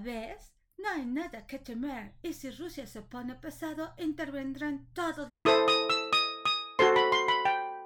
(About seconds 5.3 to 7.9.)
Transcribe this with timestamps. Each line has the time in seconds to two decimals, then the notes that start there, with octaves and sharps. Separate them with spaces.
5.45 E4 A4 C5 D#6
5.68 D#6
5.90 E6
6.13 D#6
6.45 D#6
6.79 F#4 A4 C5 C6
6.96 B5
7.12 C6
7.28 B5
7.45 G5